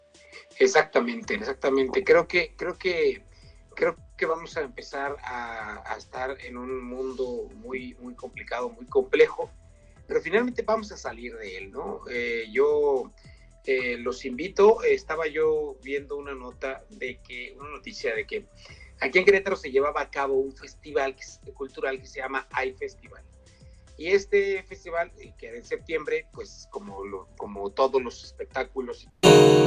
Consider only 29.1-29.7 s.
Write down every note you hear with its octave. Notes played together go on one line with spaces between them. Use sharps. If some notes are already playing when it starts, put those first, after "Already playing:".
D#2 C#3 F#3 D#4